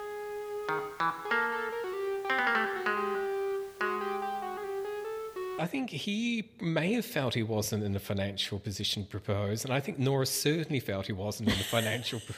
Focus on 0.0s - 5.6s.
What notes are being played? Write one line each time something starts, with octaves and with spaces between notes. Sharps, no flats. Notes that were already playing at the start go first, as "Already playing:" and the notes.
Already playing: G#4
D#3
E3
G#4
A#3 A4
A4
A#4
F#4
G4
G4
C4
B3
A#3
A3 G4
F#4
G#3
G4
G#3 F#4
G4
G4
F#4
G#4
G4
G#4
A4
F#4